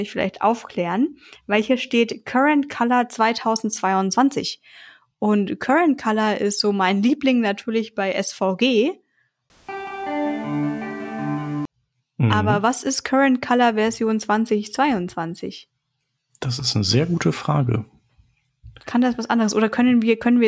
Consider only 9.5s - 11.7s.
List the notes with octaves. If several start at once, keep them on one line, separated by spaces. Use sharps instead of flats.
G4
G4
D4
A3
D3
A3
G4
A3
D3
D3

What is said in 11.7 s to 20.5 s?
Mhm. Aber was ist Current Color Version 2022? das ist eine sehr gute Frage. Kann das was anderes? Oder können wir, können wir